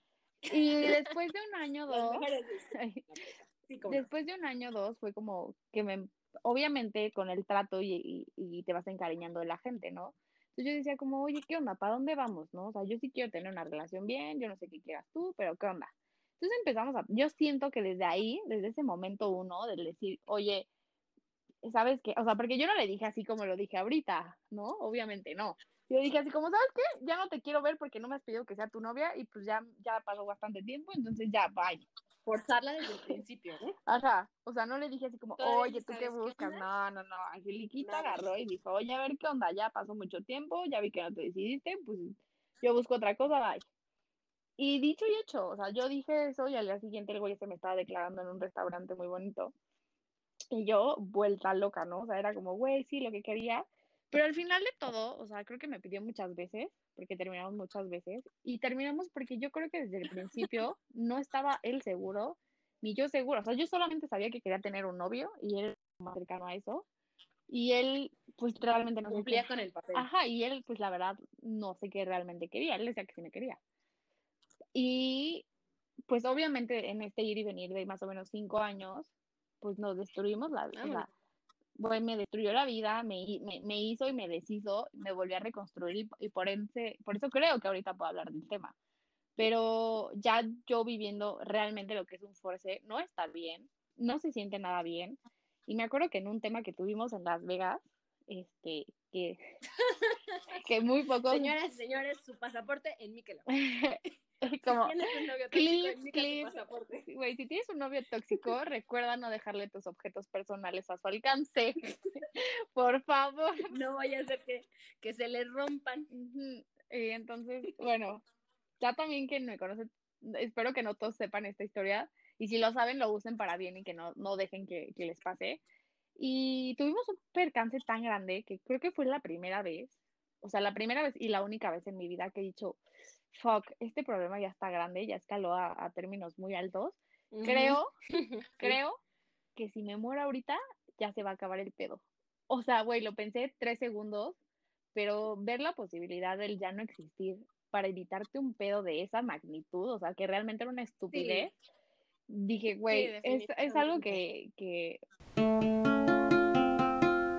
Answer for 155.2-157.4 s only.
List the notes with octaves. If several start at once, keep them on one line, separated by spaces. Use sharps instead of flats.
A3
A3
C#4
F4
F4
C4
C4
F4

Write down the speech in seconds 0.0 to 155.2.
Y después de un año dos. Sí, después de un año dos fue como que me, obviamente con el trato y, y, y te vas encariñando de la gente, ¿no? Entonces yo decía como, oye, ¿qué onda? ¿Para dónde vamos? ¿No? O sea, yo sí quiero tener una relación bien, yo no sé qué quieras tú, pero ¿qué onda? Entonces empezamos a, yo siento que desde ahí, desde ese momento uno, del decir, oye, ¿sabes qué? O sea, porque yo no le dije así como lo dije ahorita, ¿no? Obviamente no. Yo dije así como, ¿sabes qué? Ya no te quiero ver porque no me has pedido que sea tu novia y pues ya, ya pasó bastante tiempo, entonces ya, bye. Forzarla desde el principio, ¿no? Ajá, o sea, no le dije así como, oye, ¿tú qué buscas? No, no, no, Angeliquita Nada. agarró y dijo, oye, a ver qué onda, ya pasó mucho tiempo, ya vi que no te decidiste, pues yo busco otra cosa, bye. Y dicho y hecho, o sea, yo dije eso y al día siguiente el güey se me estaba declarando en un restaurante muy bonito. Y yo, vuelta loca, ¿no? O sea, era como, güey, sí, lo que quería. Pero al final de todo, o sea, creo que me pidió muchas veces, porque terminamos muchas veces, y terminamos porque yo creo que desde el principio no estaba él seguro, ni yo seguro. O sea, yo solamente sabía que quería tener un novio y él más cercano a eso. Y él, pues realmente no Cumplía con el papel. Ajá, y él, pues la verdad, no sé qué realmente quería. Él decía que sí me quería. Y pues obviamente en este ir y venir de más o menos cinco años, pues nos destruimos la vida. Bueno. me destruyó la vida, me, me, me hizo y me deshizo, me volví a reconstruir y, y por, ese, por eso creo que ahorita puedo hablar del tema. Pero ya yo viviendo realmente lo que es un force, no está bien, no se siente nada bien. Y me acuerdo que en un tema que tuvimos en Las Vegas, este, que, que muy pocos, Señoras y señores, su pasaporte en Como, Si tienes un novio tóxico, Clip, enmica su clip. pasaporte. Güey, si tienes un novio tóxico, recuerda no dejarle tus objetos personales a su alcance. Por favor. No vaya a ser que, que se le rompan. Y entonces, bueno, ya también quien me conoce, espero que no todos sepan esta historia. Y si lo saben, lo usen para bien y que no, no dejen que, que les pase. Y tuvimos un percance tan grande que creo que fue la primera vez, o sea, la primera vez y la única vez en mi vida que he dicho, fuck, este problema ya está grande, ya escaló a, a términos muy altos. Creo, creo que si me muero ahorita, ya se va a acabar el pedo. O sea, güey, lo pensé tres segundos, pero ver la posibilidad del ya no existir para evitarte un pedo de esa magnitud, o sea, que realmente era una estupidez, dije, güey, Sí, es, es algo que, que